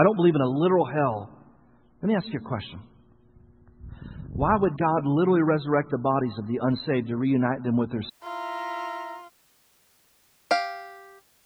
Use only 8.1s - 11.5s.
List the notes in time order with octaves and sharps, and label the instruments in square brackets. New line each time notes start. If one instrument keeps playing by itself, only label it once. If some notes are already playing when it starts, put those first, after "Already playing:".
[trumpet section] E4 E5 A#5 [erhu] F4
[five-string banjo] G4 F5